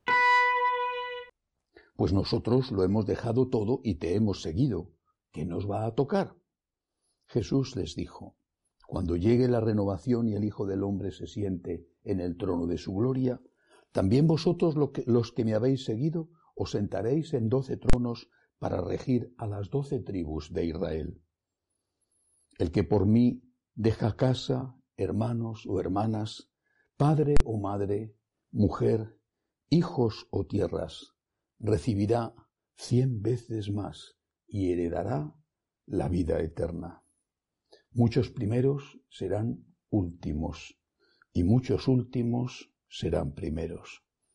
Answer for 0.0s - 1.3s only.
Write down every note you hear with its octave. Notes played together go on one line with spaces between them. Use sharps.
B4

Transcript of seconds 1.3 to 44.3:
pues nosotros lo hemos dejado todo y te hemos seguido. ¿Qué nos va a tocar? Jesús les dijo, cuando llegue la renovación y el Hijo del Hombre se siente en el trono de su gloria, también vosotros los que me habéis seguido os sentaréis en doce tronos para regir a las doce tribus de Israel. El que por mí deja casa, hermanos o hermanas, padre o madre, mujer, hijos o tierras, recibirá cien veces más y heredará la vida eterna. Muchos primeros serán últimos y muchos últimos serán primeros.